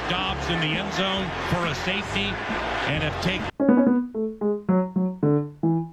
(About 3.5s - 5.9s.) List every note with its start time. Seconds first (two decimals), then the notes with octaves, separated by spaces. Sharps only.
3.60 C#4
3.69 B3
3.77 C#4
3.86 B3
4.14 A3
4.41 G#3
4.69 F#3
4.96 F#3
5.23 D3
5.63 E3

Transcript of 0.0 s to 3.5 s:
Dobbs in the end zone for a safety and have taken